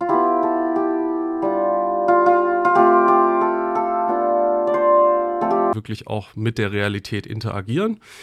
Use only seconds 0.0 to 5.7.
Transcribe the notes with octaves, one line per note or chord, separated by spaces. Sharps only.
F4
B3 E4 G4
A4
G4
G3 D4 F4
F4
F4
F4
A3 C4 F4 G4
G4
A4
A4
B3 D4 F4
D5
C5
F3 A3 C4 A4
G4